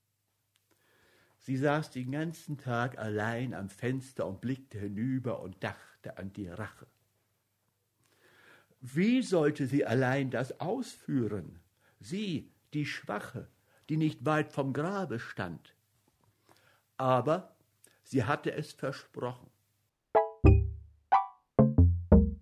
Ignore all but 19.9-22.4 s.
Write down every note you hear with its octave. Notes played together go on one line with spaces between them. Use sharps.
A4 E5 G#5 B5
G1 D2 G#2 G4 D#7
F#5 G5 A5 B5 C#6 D6
C#3 A3 C5
F2
A#1 D#2 F#3 G#3 A#3 A#4